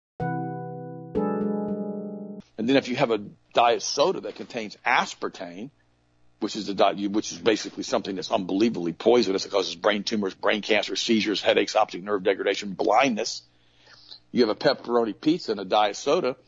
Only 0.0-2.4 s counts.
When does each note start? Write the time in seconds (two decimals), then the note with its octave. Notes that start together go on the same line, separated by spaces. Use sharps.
0.20 C3 E3 B4 F#5
1.15 F#3 G#3 D4 G#4 A4 B4
1.41 G#3
1.68 G3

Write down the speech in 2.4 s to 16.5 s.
And then if you have a diet soda that contains aspartame, which is the which is basically something that's unbelievably poisonous. It causes brain tumors, brain cancer, seizures, headaches, optic nerve degradation, blindness. You have a pepperoni pizza and a diet soda.